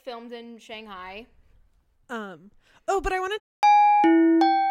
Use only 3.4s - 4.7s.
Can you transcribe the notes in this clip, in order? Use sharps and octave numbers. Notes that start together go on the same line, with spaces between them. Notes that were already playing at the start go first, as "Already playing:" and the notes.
G#5
E4
G5